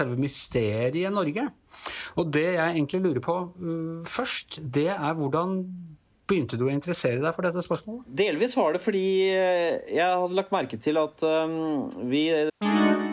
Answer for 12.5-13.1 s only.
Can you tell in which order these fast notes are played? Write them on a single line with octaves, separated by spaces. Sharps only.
G#3 D4 A3 D#4 F#4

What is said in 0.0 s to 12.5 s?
Selve mysteriet Norge. Og det jeg egentlig lurer på først, det er hvordan Begynte du å interessere deg for dette spørsmålet? Delvis var det fordi eh, jeg hadde lagt merke til at um, vi